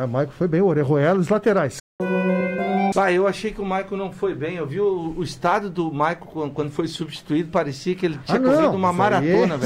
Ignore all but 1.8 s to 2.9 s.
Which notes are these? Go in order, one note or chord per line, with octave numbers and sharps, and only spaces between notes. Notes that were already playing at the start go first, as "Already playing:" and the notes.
F#3 B4
C5
G3 F5
F#5
G5